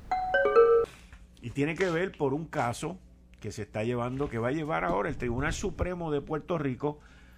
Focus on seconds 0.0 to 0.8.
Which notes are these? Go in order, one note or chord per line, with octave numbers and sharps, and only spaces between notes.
F#5
C#5
G#4
A#4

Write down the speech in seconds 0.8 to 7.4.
Y tiene que ver por un caso que se está llevando, que va a llevar ahora el Tribunal Supremo de Puerto Rico,